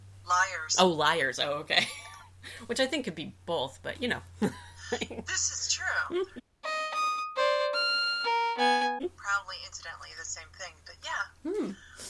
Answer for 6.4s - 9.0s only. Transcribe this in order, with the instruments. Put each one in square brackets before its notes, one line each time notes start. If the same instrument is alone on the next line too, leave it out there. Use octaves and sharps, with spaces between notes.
[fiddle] D#5
D#6
C5 D5
F6
A#4
B3 G#5